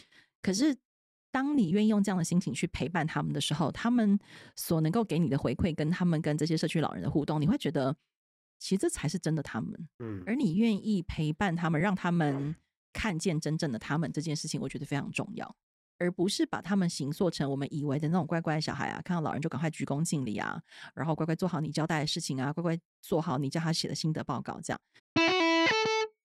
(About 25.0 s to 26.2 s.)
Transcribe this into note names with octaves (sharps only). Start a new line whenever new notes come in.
E4
F#4
E4
B4
A4
A4